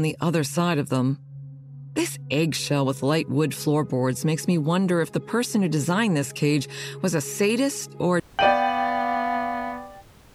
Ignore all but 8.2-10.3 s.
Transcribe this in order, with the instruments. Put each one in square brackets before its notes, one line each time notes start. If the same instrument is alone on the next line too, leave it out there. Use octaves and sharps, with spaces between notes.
[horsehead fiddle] B3 [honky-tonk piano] D5 D#7 F#7 [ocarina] F5 [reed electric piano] G5